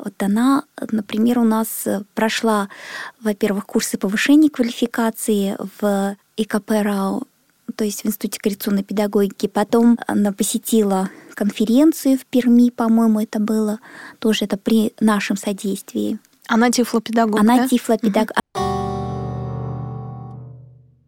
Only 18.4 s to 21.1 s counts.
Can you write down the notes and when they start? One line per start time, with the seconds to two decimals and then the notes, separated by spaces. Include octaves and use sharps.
18.55 D#2 B2 D3 G3 F#4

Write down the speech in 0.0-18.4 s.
вот она, например, у нас прошла, во-первых, курсы повышения квалификации в ИКП РАО то есть в Институте коррекционной педагогики. Потом она посетила конференцию в Перми, по-моему, это было. Тоже это при нашем содействии. Она тифлопедагог, Она да? тифлопедагог. Угу.